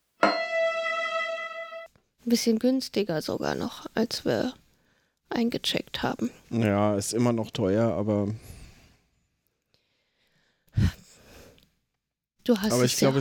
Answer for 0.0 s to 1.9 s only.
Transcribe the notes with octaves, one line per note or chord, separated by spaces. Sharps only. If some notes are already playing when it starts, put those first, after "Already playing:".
E5 F5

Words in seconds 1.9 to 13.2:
bisschen günstiger sogar noch, als wir eingecheckt haben. Ja, ist immer noch teuer, aber, Du hast aber ich glaube, ja.